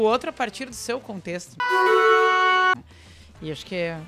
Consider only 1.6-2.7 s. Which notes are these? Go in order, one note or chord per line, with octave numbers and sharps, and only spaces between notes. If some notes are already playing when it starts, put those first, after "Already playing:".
Already playing: B4
F#4
F#4 A4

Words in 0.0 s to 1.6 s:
outro a partir do seu contexto,